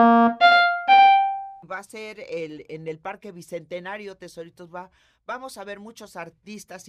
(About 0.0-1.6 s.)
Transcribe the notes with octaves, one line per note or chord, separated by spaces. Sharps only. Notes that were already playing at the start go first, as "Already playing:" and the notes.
Already playing: A#3
F5
G5